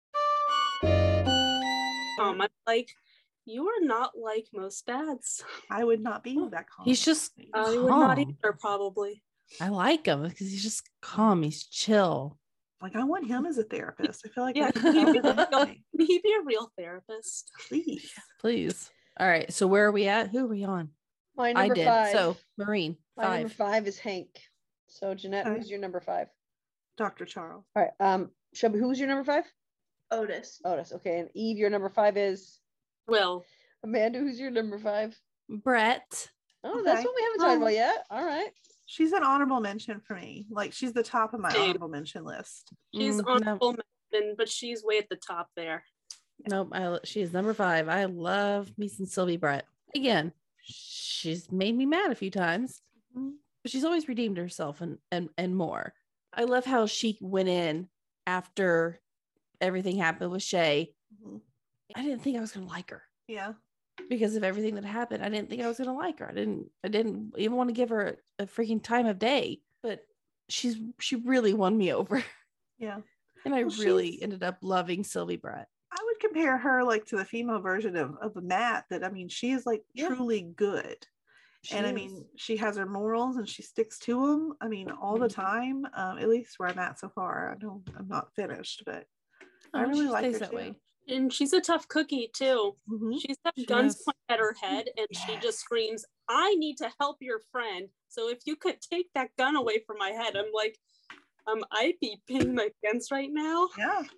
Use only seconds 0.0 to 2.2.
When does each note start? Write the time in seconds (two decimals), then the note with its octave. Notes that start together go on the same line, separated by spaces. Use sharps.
0.15 D5 D6
0.49 C#6 F#6
0.83 F#1 F4 D5 D#5
1.26 C4 G5 F#6
1.63 A#5 B6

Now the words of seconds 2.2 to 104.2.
calm. I'm like, you are not like most dads. I would not be that calm. He's just I would not either, probably. I like him because he's just calm. He's chill. like I want him as a therapist. I feel like Yeah, that would be amazing. Can he be a real therapist? please. Please. All right. So where are we at? Who are we on? My I number did. five. So Maureen my number five. five is Hank. So Jeanette, Okay. who's your number five? Dr. Charles. All right. Um, Shelby, who's your number five? Otis. Otis. Okay. And Eve, your number five is Will. Amanda, who's your number five? Brett. Oh, that's Okay. what we haven't talked about yet. All right. She's an honorable mention for me. Like she's the top of my Same. honorable mention list. She's Mm, no. honorable mention, but she's way at the top there. Nope. I, she's number five. I love me some Sylvie Brett. Again, she's made me mad a few times, but she's always redeemed herself and and and more. I love how she went in after everything happened with Shay. Mhm. I didn't think I was gonna like her Yeah. because of everything that happened. I didn't think I was gonna like her. I didn't. I didn't even want to give her a, a freaking time of day. But she's she really won me over, Yeah. and I Well, really ended up loving Sylvie Brett. I would compare her like to the female version of, of Matt that I mean she is like Yeah. truly good. She and I mean she has her morals and she sticks to them. I mean all the Mhm. time. Um, at least where I'm at so far. I know I'm not finished, but I Oh, really like her that too. way. And she's a tough cookie too. Mhm. She's got She guns pointed at her head and she just screams, I need to help your friend. So if you could take that gun away from my head, I'm like, um, I'd be peeing my pants right now. Yeah.